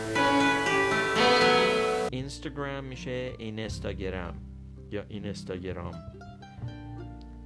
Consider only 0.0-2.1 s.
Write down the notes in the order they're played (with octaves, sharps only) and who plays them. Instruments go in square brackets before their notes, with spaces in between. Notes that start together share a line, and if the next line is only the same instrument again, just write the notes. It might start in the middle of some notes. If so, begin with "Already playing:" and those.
Already playing: [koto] A2
[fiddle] C#4 [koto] B4
[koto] B4
G4
A3
[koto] A3 [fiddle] B3
[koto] F#3